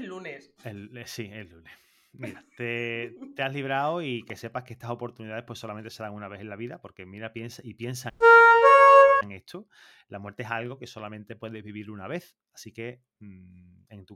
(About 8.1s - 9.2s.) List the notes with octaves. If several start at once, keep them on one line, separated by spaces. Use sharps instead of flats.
A#4
C#5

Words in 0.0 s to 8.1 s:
es lunes. El, eh, sí, es lunes. Mira, te, has librado y que sepas que estas oportunidades pues solamente se dan una vez en la vida, porque mira, piensa y piensa